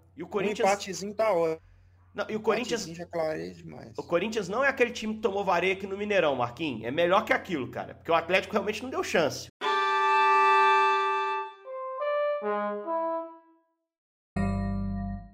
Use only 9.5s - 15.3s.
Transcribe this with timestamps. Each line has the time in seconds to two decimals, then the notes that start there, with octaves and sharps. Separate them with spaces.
9.61 G4 A5
11.67 C5
12.00 D5
12.43 G#3
12.87 E4
14.36 G1 G2 E3 G3 F5 A#6